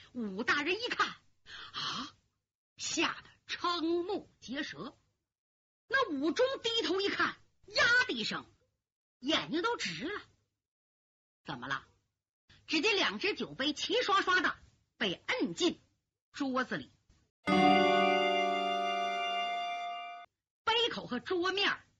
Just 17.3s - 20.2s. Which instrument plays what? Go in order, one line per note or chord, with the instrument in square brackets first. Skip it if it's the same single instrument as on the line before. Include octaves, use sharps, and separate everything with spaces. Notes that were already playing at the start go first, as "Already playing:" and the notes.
[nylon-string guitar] G3 [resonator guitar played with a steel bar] D4 F#4 [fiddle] F5 D6 [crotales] D#6 F#6 C7